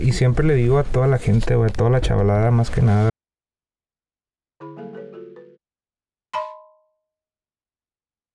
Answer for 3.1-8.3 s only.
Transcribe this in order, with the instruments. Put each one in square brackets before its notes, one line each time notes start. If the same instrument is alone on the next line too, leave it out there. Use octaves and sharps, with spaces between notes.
[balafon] D3 E4 G#4 B5
F#3 G3 A#3 G#4 A4 F5
G4 A4 B4 C#5
F4 F#4 A4
B4
D#5 A5 B5 C6